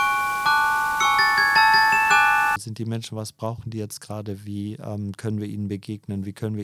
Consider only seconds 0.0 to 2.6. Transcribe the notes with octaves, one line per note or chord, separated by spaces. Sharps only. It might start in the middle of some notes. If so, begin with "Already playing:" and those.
Already playing: G#5 C#6 F#6 D7
A5 D6 F#6
G#5 C#6 E6 C#7
A6
G#6
A5 E6 A6
A6
E7
G#5 D6 F#6 E7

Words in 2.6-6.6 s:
sind die Menschen, was brauchen die jetzt gerade, wie ähm, können wir ihnen begegnen, wie können wir